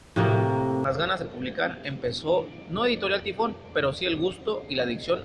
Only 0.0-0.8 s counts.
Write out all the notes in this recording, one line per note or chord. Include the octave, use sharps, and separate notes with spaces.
A2 C3 A#3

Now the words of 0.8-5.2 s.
las ganas de publicar, empezó, no Editorial Tifón, pero sí el gusto y la adicción